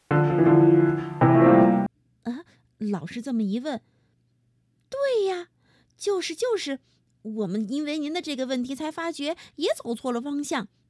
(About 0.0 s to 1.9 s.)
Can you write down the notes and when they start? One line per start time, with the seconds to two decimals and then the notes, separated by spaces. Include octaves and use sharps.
0.11 D3 F3
0.30 F3
0.38 E3
0.45 D3 F3
1.21 C3 E3
1.34 F3 A3
1.42 C4
1.46 G3 A#3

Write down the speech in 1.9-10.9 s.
啊，老师这么一问，对呀，就是就是。我们因为您的这个问题才发觉也走错了方向，